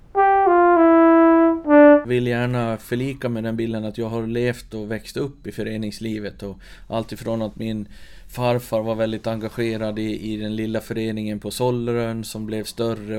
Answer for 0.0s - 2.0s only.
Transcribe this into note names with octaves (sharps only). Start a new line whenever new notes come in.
G4
F4
E4
D4